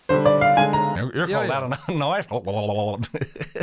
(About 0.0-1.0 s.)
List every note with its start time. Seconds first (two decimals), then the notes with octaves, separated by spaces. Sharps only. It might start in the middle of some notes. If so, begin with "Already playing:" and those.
0.09 D3 G3 C5
0.25 D5
0.41 F5
0.57 D3 G#3 G#5
0.73 A#5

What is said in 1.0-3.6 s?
You, Ja, call ja. that a noise?